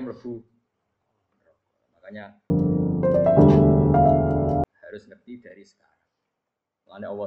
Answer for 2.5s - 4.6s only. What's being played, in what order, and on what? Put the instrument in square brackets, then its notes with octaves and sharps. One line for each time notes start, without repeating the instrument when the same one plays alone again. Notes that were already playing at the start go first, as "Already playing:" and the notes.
Already playing: [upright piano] G1 F2 D3 G3 A#4
C5
D5
E5
E1 D2 D3 G3
F5
E5